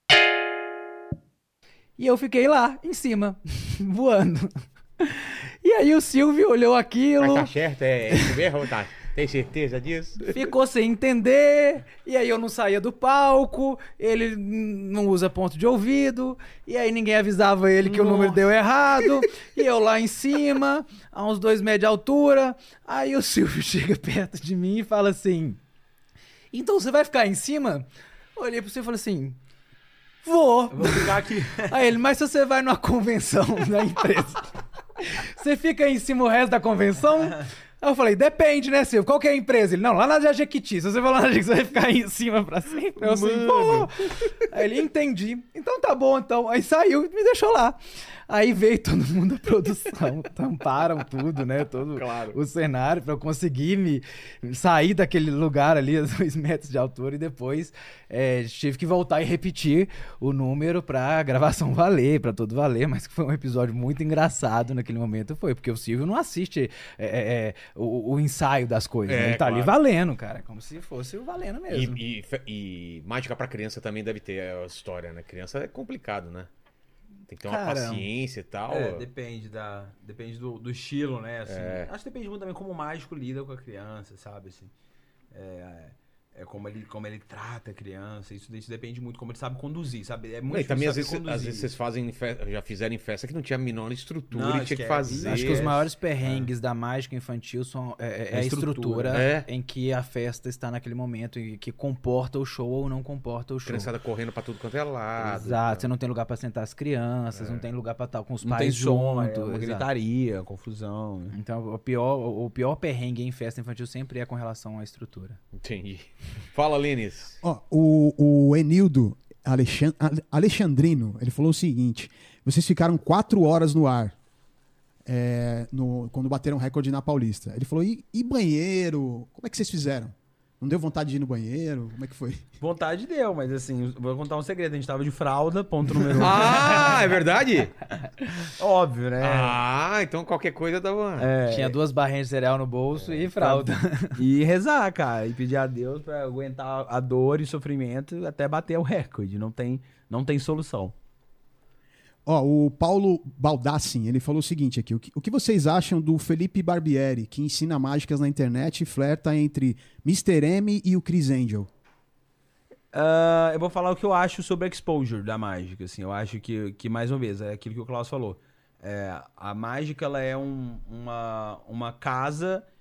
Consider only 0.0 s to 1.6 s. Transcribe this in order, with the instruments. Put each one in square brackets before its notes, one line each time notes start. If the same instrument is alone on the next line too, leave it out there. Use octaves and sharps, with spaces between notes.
[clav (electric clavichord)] F4 G#4 D5 D#5 F5 F#5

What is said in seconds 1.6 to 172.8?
e eu fiquei lá, em cima, voando. E aí o Silvio olhou aquilo... Mas tá certo, é isso mesmo, tá? Tem certeza disso? Ficou sem entender, e aí eu não saía do palco, ele não usa ponto de ouvido, e aí ninguém avisava ele que o número deu errado, e eu lá em cima, a uns dois metros de altura, aí o Silvio chega perto de mim e fala assim, então você vai ficar em cima? Eu olhei pro Silvio e falei assim, vou. Vou ficar aqui. Aí ele, mas se você vai numa convenção da empresa, você fica aí em cima o resto da convenção? Aí eu falei, depende, né, Silvio? Qual que é a empresa? Ele, não, lá na Jequiti. Se você for lá na Jequiti, você vai ficar aí em cima pra sempre. Eu assim, pô. Aí ele, entendi. Então tá bom, então. Aí saiu e me deixou lá. Aí veio todo mundo da produção, tamparam tudo, né? Todo Claro. o cenário pra eu conseguir me sair daquele lugar ali a dois metros de altura e depois é, tive que voltar e repetir o número pra gravação valer, pra tudo valer, mas que foi um episódio muito engraçado naquele momento, foi, porque o Silvio não assiste é, é, é, o, o ensaio das coisas, É, né? ele tá ali claro. valendo, cara, como se fosse o valendo mesmo. E, e, e mágica pra criança também deve ter a história, né? Criança é complicado, né? Tem que ter uma Cara, paciência e tal. É, depende da, depende do, do estilo, né? Assim, É. Acho que depende muito também como o mágico lida com a criança, sabe? Assim, é, é como ele, como ele trata a criança. Isso, isso depende muito como ele sabe conduzir, sabe? É Não, muito e também às difícil vezes, saber às vezes vocês fazem em fe- já fizeram em festa que não tinha a menor estrutura Não, e tinha que esquece. fazer. Acho que os é, maiores perrengues da mágica infantil são é, é- é A estrutura, estrutura, né? em que a festa está naquele momento e que comporta o show ou não comporta o show. criançada correndo pra tudo quanto é lado. Exato, você não tem lugar pra sentar as crianças, não tem lugar pra estar com os Não pais som, é junto. uma gritaria, confusão. né? Então, o pior, o pior perrengue em festa infantil sempre é com relação à estrutura. Entendi. Fala, Lênis. Ó, o, o Enildo Alexan- Ale- Alexandrino, ele falou o seguinte: vocês ficaram quatro horas no ar é, no- quando bateram recorde na Paulista. Ele falou: e, e banheiro? Como é que vocês fizeram? Não deu vontade de ir no banheiro? Como é que foi? Vontade deu, mas assim, vou contar um segredo. A gente tava de fralda, ponto número um. Ah, é verdade? Óbvio, né? Ah, então qualquer coisa dava. É, Tinha duas barrinhas de cereal no bolso e fralda. E rezar, cara. E pedir a Deus pra aguentar a dor e sofrimento até bater o recorde. Não tem, não tem solução. Ó, o Paulo Baldassin, ele falou o seguinte aqui: o que, o que vocês acham do Felipe Barbieri, que ensina mágicas na internet e flerta entre Mr. M e o Chris Angel? Ah, eu vou falar o que eu acho sobre a exposure da mágica. Assim, eu acho que, que mais uma vez, é aquilo que o Klaus falou. É, a mágica ela é um- uma, uma casa